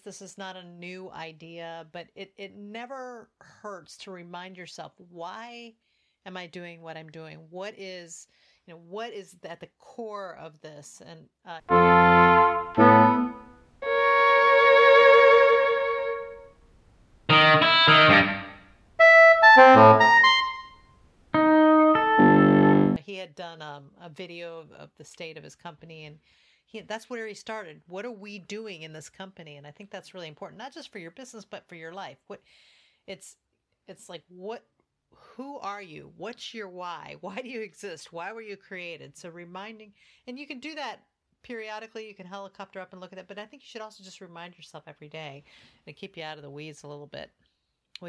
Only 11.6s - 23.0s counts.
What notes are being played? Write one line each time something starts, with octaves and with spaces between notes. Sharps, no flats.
F2 F4 A4
A2 B3 A4
A#4 C#5
D#3
E4
D#3
G2
E5
A5
C4
A2
A#5
C6
D#4
A4
G1